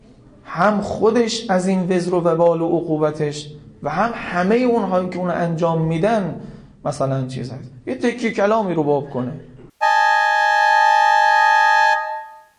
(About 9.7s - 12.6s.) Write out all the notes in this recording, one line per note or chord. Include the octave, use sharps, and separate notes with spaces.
D#5 G#5 A5